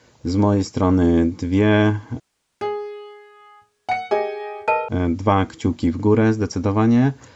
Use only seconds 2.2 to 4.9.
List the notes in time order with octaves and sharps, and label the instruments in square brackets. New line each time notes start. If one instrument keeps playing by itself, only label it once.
[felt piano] G#4
F#5 C#7
[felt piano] G4 D#5 G#5 [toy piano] G#4
[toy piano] A#4 B4 A5 [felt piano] D#5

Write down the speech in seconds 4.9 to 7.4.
dwa kciuki w górę zdecydowanie.